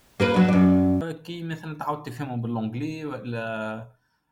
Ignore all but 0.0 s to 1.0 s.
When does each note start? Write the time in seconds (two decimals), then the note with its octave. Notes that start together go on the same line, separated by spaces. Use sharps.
0.20 A#3 A#4 B4
0.34 F#3 D4
0.48 F#2 D5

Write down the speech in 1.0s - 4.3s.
كي مثلا تعاود تفهمهم ب l'anglais ولا